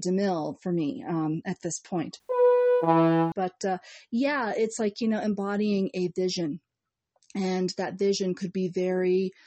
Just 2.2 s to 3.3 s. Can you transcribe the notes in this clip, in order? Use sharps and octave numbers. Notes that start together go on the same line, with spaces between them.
B4
E3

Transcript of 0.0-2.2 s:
DeMille for me um, at this point.